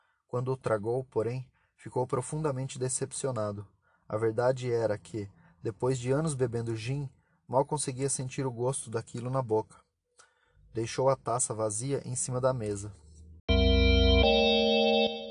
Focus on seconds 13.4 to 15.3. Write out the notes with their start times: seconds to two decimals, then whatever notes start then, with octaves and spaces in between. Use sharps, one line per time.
13.49 B1 F2 G3 C4 A#4 E5
14.23 A3 A#4 C#5 D#5 G5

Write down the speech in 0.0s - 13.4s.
Quando o tragou, porém, ficou profundamente decepcionado. A verdade era que, depois de anos bebendo gin, mal conseguia sentir o gosto daquilo na boca. Deixou a taça vazia em cima da mesa.